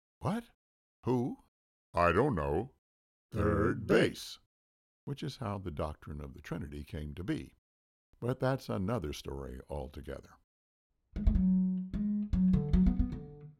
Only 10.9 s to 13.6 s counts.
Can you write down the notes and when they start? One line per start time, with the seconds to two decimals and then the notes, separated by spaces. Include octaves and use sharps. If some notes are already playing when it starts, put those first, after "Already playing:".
11.16 G#3
11.27 G#3
11.35 F#3
11.94 G#3
12.33 F#3
12.53 D3
12.73 F#3
12.86 B3
12.99 B3
13.12 D3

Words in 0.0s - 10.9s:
What? Who? I don't know. Third base. Which is how the doctrine of the Trinity came to be. But that's another story altogether.